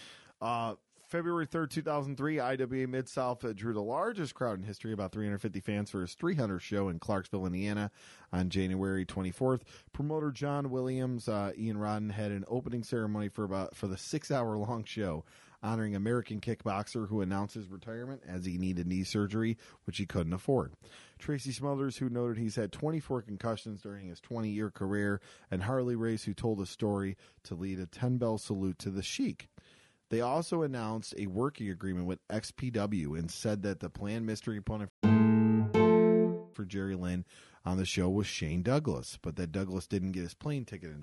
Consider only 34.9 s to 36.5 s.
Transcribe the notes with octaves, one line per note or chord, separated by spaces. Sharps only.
A2 G#3
F3 A3 A4